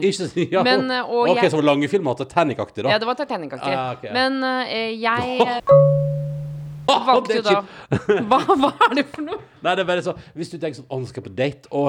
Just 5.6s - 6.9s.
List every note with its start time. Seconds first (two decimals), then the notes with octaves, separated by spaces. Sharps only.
5.67 D3 C#5 C#6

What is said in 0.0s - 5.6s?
Ikke ja, Men, eh, og Ok, jeg- så var det lange filmer. Titanic-aktig, da. Ja, det var Titanic-aktig. Ah, okay, Men uh, jeg